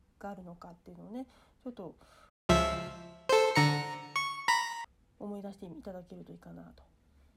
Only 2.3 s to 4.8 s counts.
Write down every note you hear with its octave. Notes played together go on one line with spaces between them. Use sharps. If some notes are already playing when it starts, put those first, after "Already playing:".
C#2 F3 E5
A4 C5
D3 A#5 C#7
C#6
A#5 B5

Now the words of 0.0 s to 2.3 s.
があるのかっていうのをねちょっと